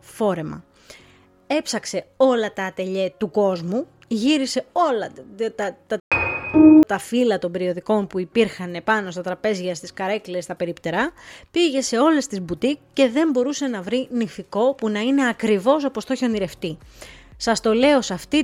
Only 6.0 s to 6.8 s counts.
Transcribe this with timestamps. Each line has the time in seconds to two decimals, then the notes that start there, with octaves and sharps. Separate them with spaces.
6.12 D#7
6.54 D#4